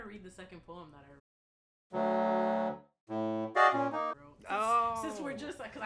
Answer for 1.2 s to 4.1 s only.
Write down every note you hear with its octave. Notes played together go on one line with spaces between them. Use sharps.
D2 F#3
A2
F#4 G#4 D5 D#5 F5
A#2 C#4
A#3 D#4